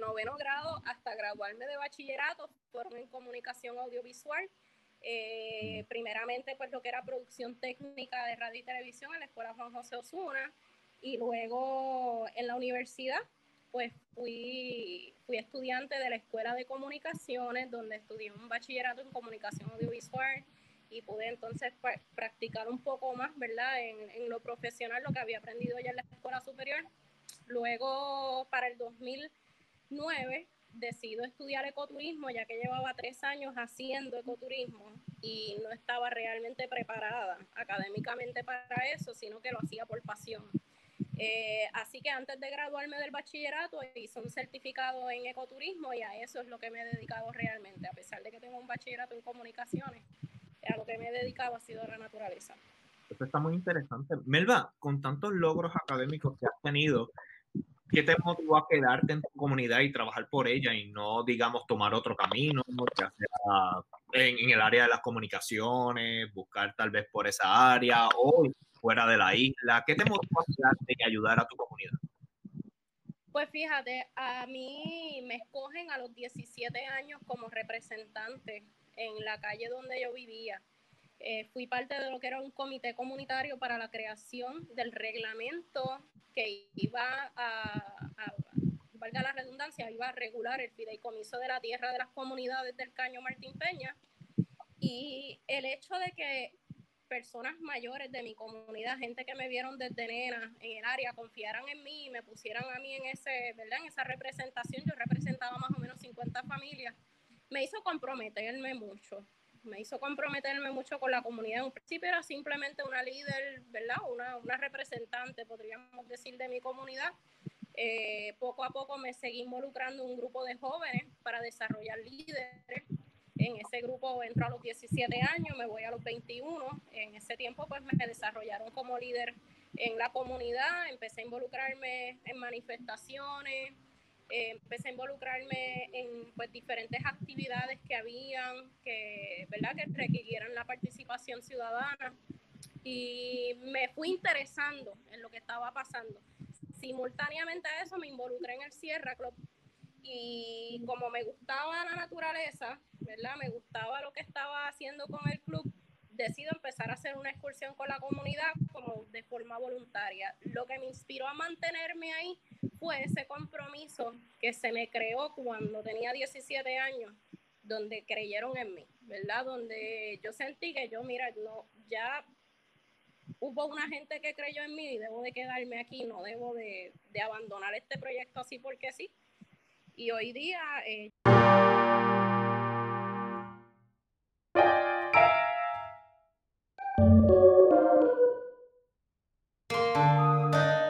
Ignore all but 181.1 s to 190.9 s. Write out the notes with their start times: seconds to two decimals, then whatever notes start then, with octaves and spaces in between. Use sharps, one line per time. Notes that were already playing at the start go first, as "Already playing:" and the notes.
181.26 A#2 G3
184.55 F4 D5 D#5 G5 G#5
185.14 E5 F5 G#5 A#5 E6 D7
186.78 G5
186.98 F#2 A3 D5
187.29 F#4 C#5 D5
187.71 D#4 C5 D5 F5
188.02 B4
189.70 A#3 C6
189.95 D3 A5
190.18 D#6
190.53 D4 D#4 D#5